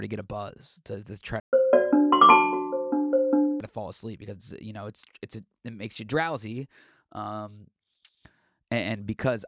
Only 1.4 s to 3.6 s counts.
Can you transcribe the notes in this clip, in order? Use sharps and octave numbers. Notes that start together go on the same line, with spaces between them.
C5
F#4 D5
D4
F#4 C6
D6
F#4 A5 C6
F#4
C5
D4
C5
D4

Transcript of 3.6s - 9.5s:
to fall asleep because you know it's it's a, it makes you drowsy, um, and, because